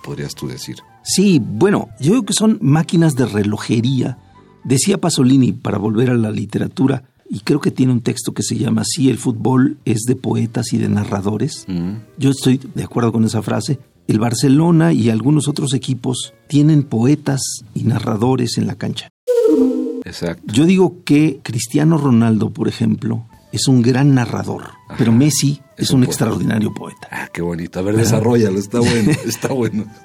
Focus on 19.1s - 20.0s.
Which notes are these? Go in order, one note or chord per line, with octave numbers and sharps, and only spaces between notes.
B4
A#4
A4
D#4
C4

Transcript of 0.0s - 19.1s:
Podrías tú decir. Sí, bueno, yo creo que son máquinas de relojería. Decía Pasolini, para volver a la literatura, y creo que tiene un texto que se llama así, el fútbol es de poetas y de narradores. Mm. Yo estoy de acuerdo con esa frase. El Barcelona y algunos otros equipos tienen poetas y narradores en la cancha.